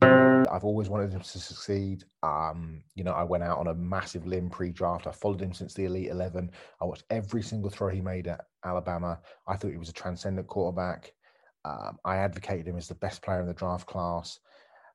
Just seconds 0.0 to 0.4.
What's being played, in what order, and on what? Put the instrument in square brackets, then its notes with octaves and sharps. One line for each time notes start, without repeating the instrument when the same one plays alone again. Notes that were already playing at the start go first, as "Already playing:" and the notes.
[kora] C3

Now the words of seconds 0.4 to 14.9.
I've always wanted him to succeed. Um, you know, I went out on a massive limb pre-draft. I followed him since the Elite Eleven. I watched every single throw he made at Alabama. I thought he was a transcendent quarterback. Um, I advocated him as the best player in the draft class